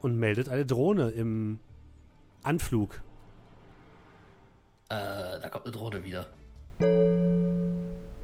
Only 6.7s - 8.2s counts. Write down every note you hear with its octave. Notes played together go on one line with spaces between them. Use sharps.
F3 A4 C#5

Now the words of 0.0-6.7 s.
und meldet eine Drohne im Anflug. Äh, da kommt eine Drohne wieder.